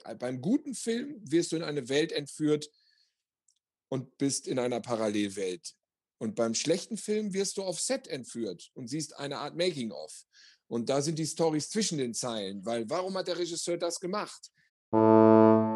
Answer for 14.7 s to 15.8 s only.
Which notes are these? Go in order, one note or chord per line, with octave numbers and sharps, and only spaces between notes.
A2